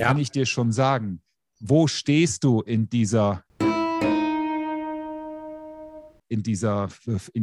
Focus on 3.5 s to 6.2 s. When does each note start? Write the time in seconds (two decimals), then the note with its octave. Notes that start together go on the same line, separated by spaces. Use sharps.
3.60 E4
4.01 D#4